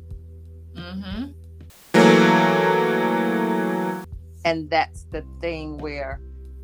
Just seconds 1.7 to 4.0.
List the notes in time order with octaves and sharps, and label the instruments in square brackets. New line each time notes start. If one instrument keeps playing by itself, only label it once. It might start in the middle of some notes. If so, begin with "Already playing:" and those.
[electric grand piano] E3 F#3 A3 A#3